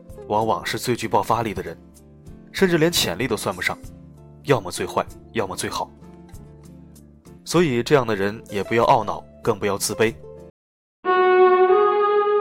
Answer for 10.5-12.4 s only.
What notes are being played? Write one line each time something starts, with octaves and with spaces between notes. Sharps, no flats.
F#4
G#4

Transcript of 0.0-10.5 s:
往往是最具爆发力的人，甚至连潜力都算不上，要么最坏，要么最好。所以这样的人也不要懊恼，更不要自卑，